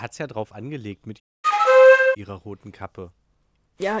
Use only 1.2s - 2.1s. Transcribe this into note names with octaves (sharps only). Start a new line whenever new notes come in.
D#6
G#5
E6
C5